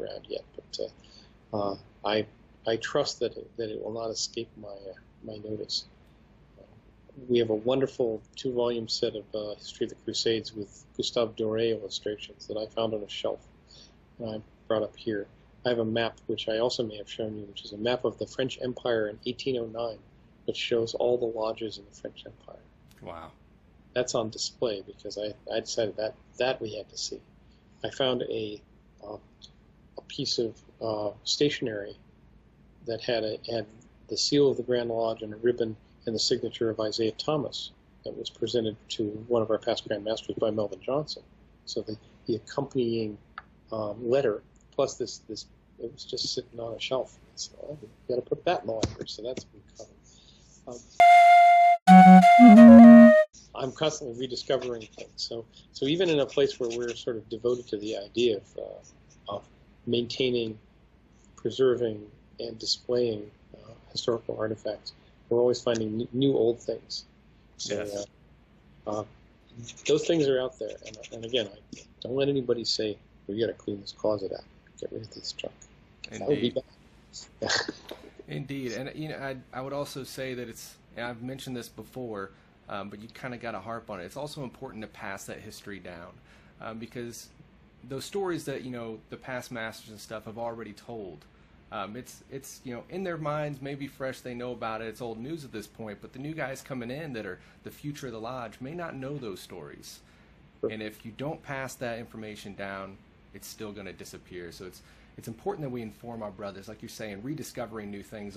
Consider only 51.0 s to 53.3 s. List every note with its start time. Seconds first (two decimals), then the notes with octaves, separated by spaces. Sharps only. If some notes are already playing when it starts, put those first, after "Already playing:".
Already playing: F5
51.88 F#3 F#5
52.05 F#3
52.22 F5
52.39 B3
52.48 G#3
52.56 A#3 D#5
52.68 C#5
52.79 F5
52.84 D#5